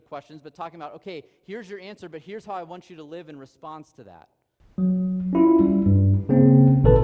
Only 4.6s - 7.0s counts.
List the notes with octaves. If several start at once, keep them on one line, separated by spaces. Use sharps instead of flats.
F#3
C#4 E4 F4
G3
G2
C#3 A#3 C4
G#1 A#2 D#3 A4 B4 A5